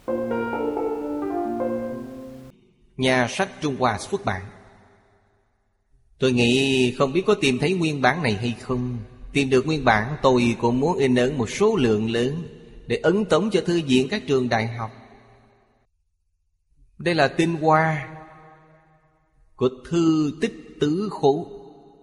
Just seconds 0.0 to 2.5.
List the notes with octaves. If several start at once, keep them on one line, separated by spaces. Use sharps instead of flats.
A#2 C5
A#4
D4 A4
A4
D4
G4
F4
A#2
C5
C3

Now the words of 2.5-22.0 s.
Nhà sách Trung Hoa xuất bản. Tôi nghĩ không biết có tìm thấy nguyên bản này hay không. Tìm được nguyên bản, tôi cũng muốn in ấn một số lượng lớn Để ấn tống cho thư viện các trường đại học. Đây là tinh hoa Của thư tích tứ khổ.